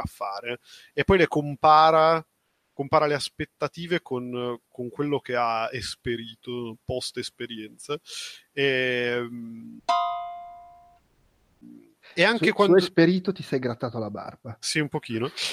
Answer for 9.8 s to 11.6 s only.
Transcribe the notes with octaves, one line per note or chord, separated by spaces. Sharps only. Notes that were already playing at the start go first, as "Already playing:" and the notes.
F5 B5 C6 D#6